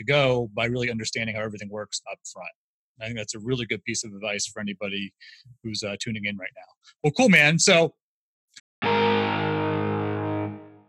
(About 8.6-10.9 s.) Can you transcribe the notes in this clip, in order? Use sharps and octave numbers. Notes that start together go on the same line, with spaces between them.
G#2 A#4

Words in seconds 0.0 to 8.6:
to go by really understanding how everything works up front. I think that's a really good piece of advice for anybody who's uh, tuning in right now. Well, cool, man. So,